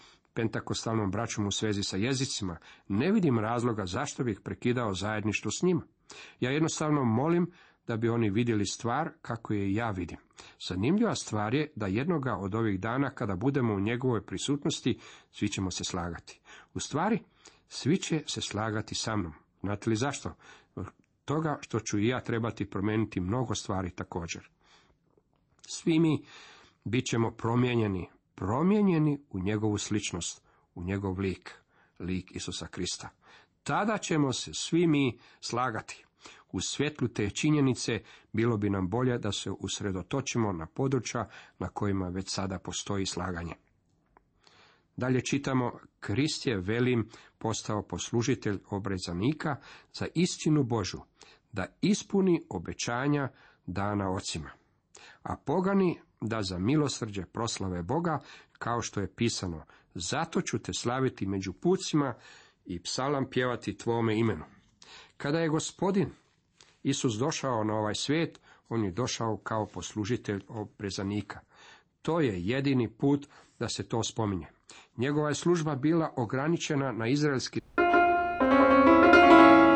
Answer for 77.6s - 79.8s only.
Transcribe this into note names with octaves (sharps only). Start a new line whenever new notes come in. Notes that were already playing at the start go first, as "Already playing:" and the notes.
F4
F4
C4
C#4
C4
C#4
E4
F4
F4
C#4
E4
C#4